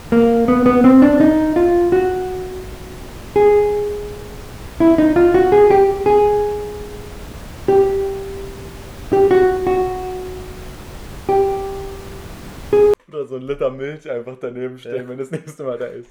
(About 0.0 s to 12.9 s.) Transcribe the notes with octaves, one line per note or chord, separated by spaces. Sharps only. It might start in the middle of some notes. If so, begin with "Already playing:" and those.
A#3
B3
B3
C4
D4
D#4
F4
F#4
G#4
E4
D#4
F4
F#4
G#4
G4
G#4
G4
G4
F#4
F#4
G4
G#4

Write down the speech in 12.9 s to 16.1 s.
Oder so ein Liter Milch einfach daneben stellen, ja. wenn das nächste Mal da ist.